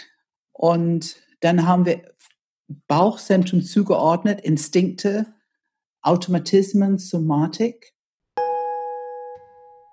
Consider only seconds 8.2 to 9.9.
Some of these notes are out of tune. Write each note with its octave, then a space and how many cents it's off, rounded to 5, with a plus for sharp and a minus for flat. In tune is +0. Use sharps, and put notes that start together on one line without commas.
B4 +0 G#5 +0